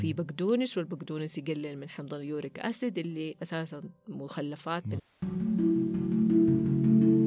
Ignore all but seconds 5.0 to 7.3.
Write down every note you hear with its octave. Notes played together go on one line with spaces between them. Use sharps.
F#3
A3
E4
C#3
F#3
A3
E4
C#3
F#3
A3
E4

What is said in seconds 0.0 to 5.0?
في بقدونس والبقدونس يقلل من حمض ال uric acid اللي أساسا مخلفات من.